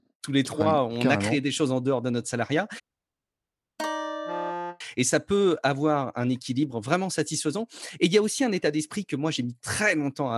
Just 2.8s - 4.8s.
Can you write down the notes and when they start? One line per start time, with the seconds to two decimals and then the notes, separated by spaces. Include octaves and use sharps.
3.80 D#4 D5
4.27 F3